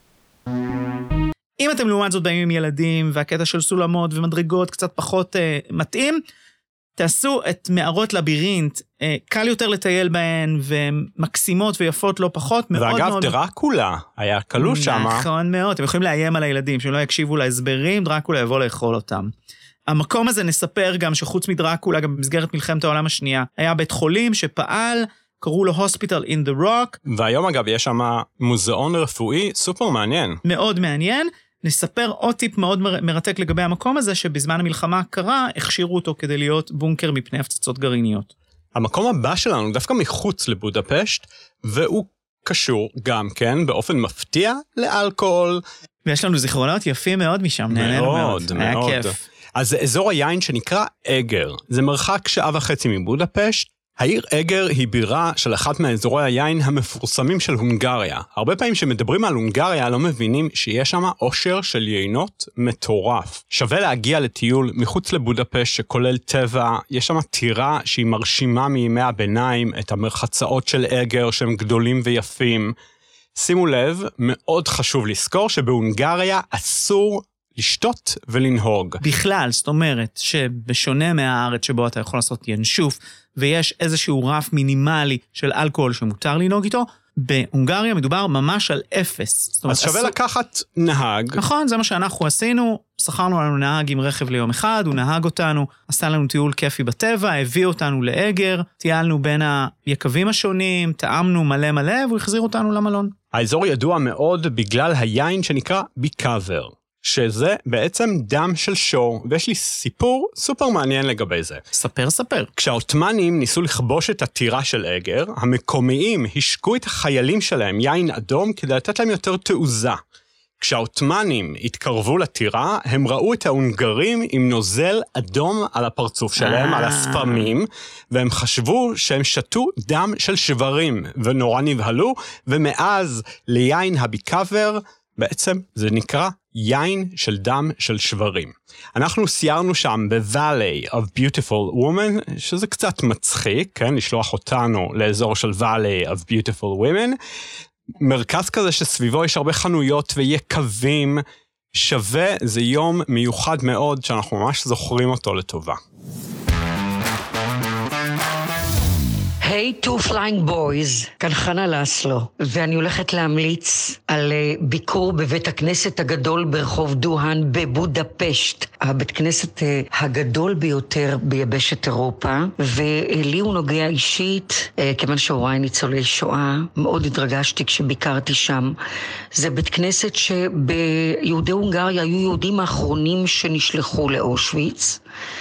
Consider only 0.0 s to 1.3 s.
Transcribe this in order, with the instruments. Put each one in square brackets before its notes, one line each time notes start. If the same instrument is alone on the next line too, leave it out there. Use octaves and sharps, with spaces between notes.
[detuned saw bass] B2
[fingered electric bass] C4
[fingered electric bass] G1 D#3 [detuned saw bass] D#4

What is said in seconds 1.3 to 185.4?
אם אתם לעומת זאת באים עם ילדים, והקטע של סולמות ומדרגות קצת פחות אה, מתאים, תעשו את מערות לבירינט, אה, קל יותר לטייל בהן, והן מקסימות ויפות לא פחות, מאוד ואגב, מאוד... דרקולה היה כלוא שם. נכון מאוד, אתם יכולים לאיים על הילדים, שהם לא יקשיבו להסברים, דרקולה יבוא לאכול אותם. המקום הזה נספר גם שחוץ מדרקולה, גם במסגרת מלחמת העולם השנייה, היה בית חולים שפעל, קראו לו Hospital in the Rock, והיום אגב יש שם מוזיאון רפואי סופר מעניין. מאוד מעניין. נספר עוד טיפ מאוד מר- מרתק לגבי המקום הזה, שבזמן המלחמה הקרה הכשירו אותו כדי להיות בונקר מפני הפצצות גרעיניות. המקום הבא שלנו דווקא מחוץ לבודפשט, והוא קשור גם כן באופן מפתיע לאלכוהול. ויש לנו זיכרונות יפים מאוד משם, נהנינו מאוד. מאוד, היה מאוד. כיף. אז זה אזור היין שנקרא אגר. זה מרחק שעה וחצי מבודפשט. העיר אגר היא בירה של אחת מאזורי היין המפורסמים של הונגריה. הרבה פעמים כשמדברים על הונגריה לא מבינים שיש שם עושר של יינות מטורף. שווה להגיע לטיול מחוץ לבודפשט שכולל טבע, יש שם טירה שהיא מרשימה מימי הביניים, את המרחצאות של אגר שהם גדולים ויפים. שימו לב, מאוד חשוב לזכור שבהונגריה אסור לשתות ולנהוג. בכלל, זאת אומרת שבשונה מהארץ שבו אתה יכול לעשות ינשוף, ויש איזשהו רף מינימלי של אלכוהול שמותר לנהוג איתו, בהונגריה מדובר ממש על אפס. אומרת, אז שווה אסור- לקחת נהג, נכון, זה מה שאנחנו עשינו, שכרנו לנו נהג עם רכב ליום אחד, הוא נהג אותנו, עשה לנו טיול כיפי בטבע, הביא אותנו לאגר, טיילנו בין היקבים השונים, טעמנו מלא מלא, והוא החזיר אותנו למלון. האזור ידוע מאוד בגלל היין שנקרא ביקאבר, שזה בעצם דם של שור, ויש לי סיפור סופר מעניין לגבי זה. ספר, ספר. כשהעות'מאנים ניסו לכבוש את הטירה של אגר, המקומיים השקו את החיילים שלהם יין אדום כדי לתת להם יותר תעוזה. כשהעות'מאנים התקרבו לטירה, הם ראו את ההונגרים עם נוזל אדום על הפרצוף שלהם, אה. על השפמים, והם חשבו שהם שתו דם של שברים, ונורא נבהלו, ומאז ליין הביקאבר, בעצם זה נקרא יין של דם של שברים. אנחנו סיירנו שם ב-Valley of Beautiful Women, שזה קצת מצחיק, כן? לשלוח אותנו לאזור של Valley of Beautiful Women. מרכז כזה שסביבו יש הרבה חנויות ויקבים, שווה, זה יום מיוחד מאוד שאנחנו ממש זוכרים אותו לטובה. היי two flying boys, כאן חנה לסלו, ואני הולכת להמליץ על אה, ביקור בבית הכנסת הגדול ברחוב דוהאן בבודפשט, הבית כנסת אה, הגדול ביותר ביבשת אירופה, ולי הוא נוגע אישית, אה, כיוון שהוריי ניצולי שואה, מאוד התרגשתי כשביקרתי שם. זה בית כנסת שביהודי הונגריה היו יהודים האחרונים שנשלחו לאושוויץ,